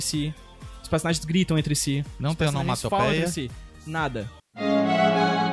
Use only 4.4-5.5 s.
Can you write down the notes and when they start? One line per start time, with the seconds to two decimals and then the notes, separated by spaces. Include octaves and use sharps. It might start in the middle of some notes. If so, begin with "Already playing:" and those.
4.57 A2 F3 G#3 C#4 D#5 F5
4.86 E5 F#5
5.15 F#5 G#5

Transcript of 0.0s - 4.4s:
si, os personagens gritam entre si. Não tem onomatopeia. entre si. Nada.